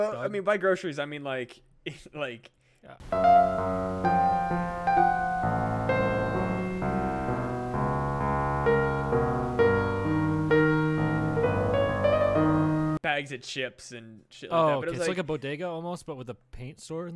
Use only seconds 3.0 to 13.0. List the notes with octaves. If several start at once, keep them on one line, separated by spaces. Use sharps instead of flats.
F#2 E5
F5
E5
F#2
F3 G5
F3
G5
F3 F#5
A1
C2 C5
F#3
C2
B2
C#2
C#2
C#2 A#4
B2 A#4
G2 A#4
D#3
D#3 A#4
A1
A#4
G1 B4
C#5
G1
D5
D#5
D5
D#3 D#5